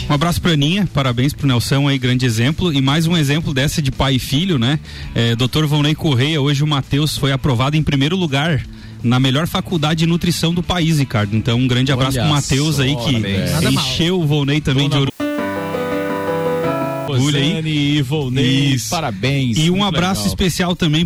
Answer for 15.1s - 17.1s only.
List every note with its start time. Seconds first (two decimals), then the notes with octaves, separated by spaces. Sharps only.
15.20 D4
15.38 G2
15.56 E3
15.74 B3
15.92 D4
16.09 G2
16.27 E3
16.45 B3
16.63 C#3 E4
16.82 C#3